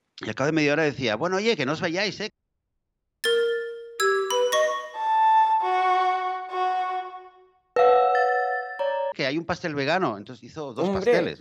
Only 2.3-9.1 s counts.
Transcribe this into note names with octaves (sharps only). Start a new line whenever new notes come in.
A#4 A6
G4 E6 G#6
B4 B5
D#5 C#6 A#6
A5
F#4
F#4
B4 C#5 F5 F#5 E6
A6
C#5 D5 A#5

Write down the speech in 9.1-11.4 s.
que hay un pastel vegano. Entonces hizo dos pasteles.